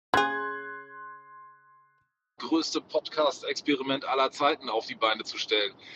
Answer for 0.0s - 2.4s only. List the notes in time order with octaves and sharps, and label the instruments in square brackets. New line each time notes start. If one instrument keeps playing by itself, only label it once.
[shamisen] C#3 G#4 [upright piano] C6 F#6 G#6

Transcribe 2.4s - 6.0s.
größte Podcast-Experiment aller Zeiten auf die Beine zu stellen?